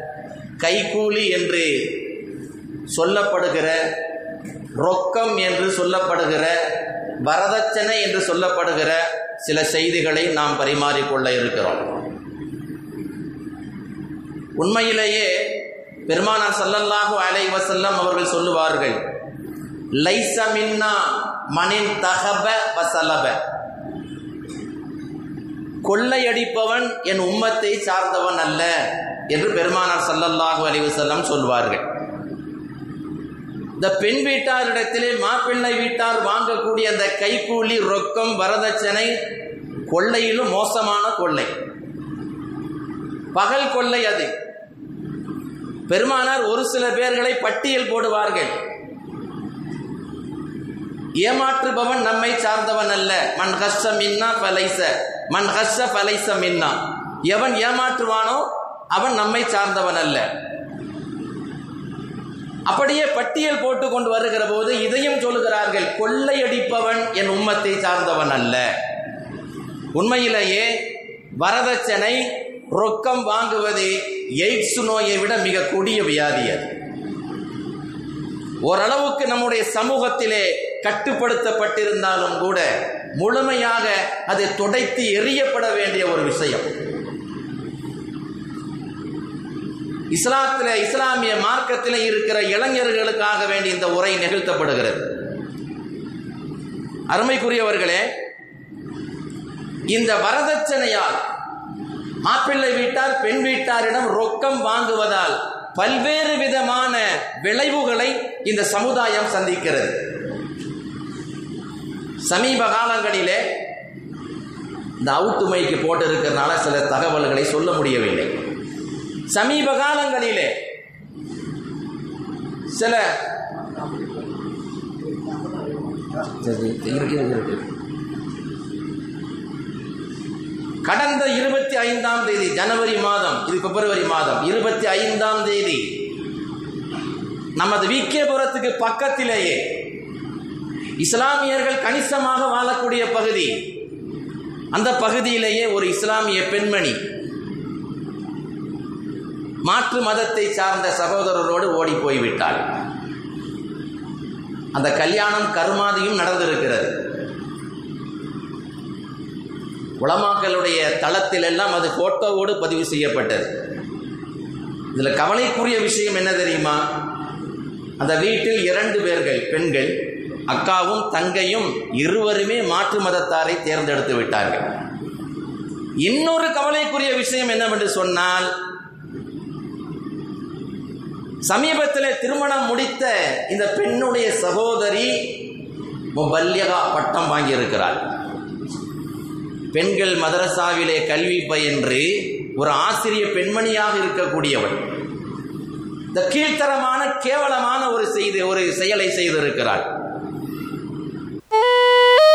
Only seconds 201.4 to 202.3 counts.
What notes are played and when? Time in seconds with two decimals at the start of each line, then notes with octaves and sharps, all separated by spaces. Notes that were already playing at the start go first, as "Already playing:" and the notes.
201.52 A4
201.62 B4
202.18 D#5